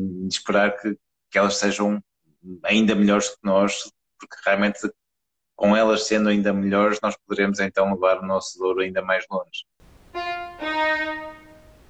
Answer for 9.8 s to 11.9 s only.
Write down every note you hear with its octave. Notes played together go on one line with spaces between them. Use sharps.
F4
D#4